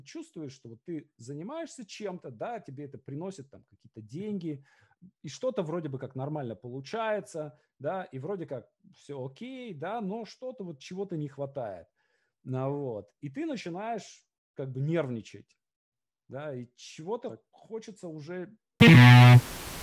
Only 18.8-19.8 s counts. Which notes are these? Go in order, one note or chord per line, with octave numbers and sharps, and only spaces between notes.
A#3
E3
B2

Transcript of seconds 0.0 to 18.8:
чувствуешь, что вот ты занимаешься чем-то, да, тебе это приносит там какие-то деньги, и что-то вроде бы как нормально получается, да, и вроде как все окей, да, но что-то вот чего-то не хватает. Ну, вот. И ты начинаешь как бы нервничать да, и чего-то хочется уже